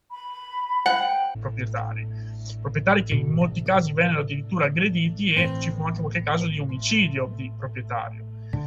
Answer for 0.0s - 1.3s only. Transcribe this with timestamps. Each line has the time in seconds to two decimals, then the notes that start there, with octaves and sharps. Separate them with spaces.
0.11 B5
0.86 F#5
0.98 G5